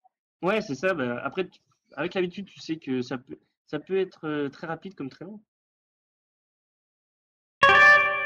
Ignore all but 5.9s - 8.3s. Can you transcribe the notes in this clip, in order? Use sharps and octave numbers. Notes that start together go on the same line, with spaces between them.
C#5
G4
D5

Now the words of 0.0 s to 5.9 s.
ouais, c'est ça, bah, après, tu- avec l'habitude, tu sais que ça peut, ça peut être euh, très rapide comme très long.